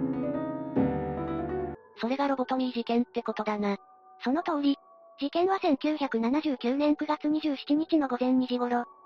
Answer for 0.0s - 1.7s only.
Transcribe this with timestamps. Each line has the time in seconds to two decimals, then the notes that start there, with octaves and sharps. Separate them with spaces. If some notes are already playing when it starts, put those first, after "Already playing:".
Already playing: F2 C#3 E3
0.13 B3
0.23 D4
0.34 D#4
0.76 D#2 D3 G3 B3 D4
1.17 E4
1.28 E4
1.39 F4
1.49 F#4
1.59 F4